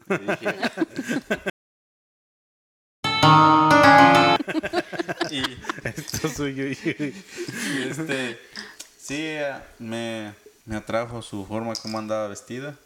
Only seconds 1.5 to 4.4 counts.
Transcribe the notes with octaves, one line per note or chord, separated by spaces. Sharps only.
A4
D#3
D4
C#4
F3
A4